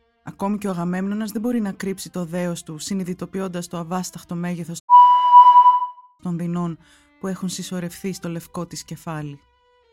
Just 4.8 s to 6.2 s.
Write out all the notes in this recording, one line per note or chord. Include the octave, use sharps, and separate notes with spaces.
B5